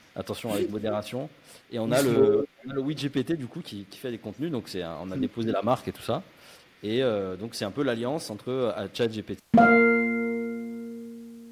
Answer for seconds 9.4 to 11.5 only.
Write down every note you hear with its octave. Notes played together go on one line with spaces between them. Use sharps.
A#3 F5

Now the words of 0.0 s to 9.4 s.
Attention avec modération. Et on a le, on a le WeGPT du coup qui, qui fait des contenus. Donc, on a déposé la marque et tout ça. Et euh, donc c'est un peu l'alliance entre euh, ChatGPT.